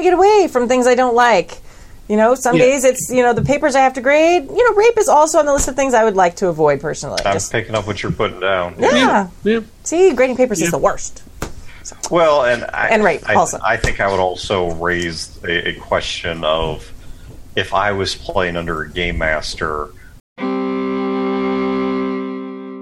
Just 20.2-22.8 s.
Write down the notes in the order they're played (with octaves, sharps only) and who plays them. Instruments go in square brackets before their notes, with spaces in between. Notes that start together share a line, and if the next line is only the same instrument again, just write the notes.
[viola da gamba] G3 C4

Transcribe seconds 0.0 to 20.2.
to get away from things I don't like. You know, some Yeah. days it's, you know, the papers I have to grade. You know, rape is also on the list of things I would like to avoid personally. I'm Just, picking up what you're putting down. yeah. yeah. See, grading papers Yeah. is the worst. Well, and I, And rape, I, also. I think I would also raise a, a question of if I was playing under a game master